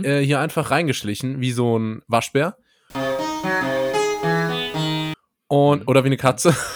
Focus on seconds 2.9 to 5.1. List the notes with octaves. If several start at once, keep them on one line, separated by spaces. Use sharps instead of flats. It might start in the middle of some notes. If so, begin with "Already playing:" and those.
C3
D#4
F#3
C3
G#4
E3
B3
D#3